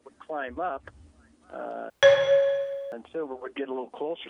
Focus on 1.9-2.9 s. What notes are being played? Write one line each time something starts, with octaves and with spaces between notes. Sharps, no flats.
C#5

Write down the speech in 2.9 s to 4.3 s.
and silver would get a little closer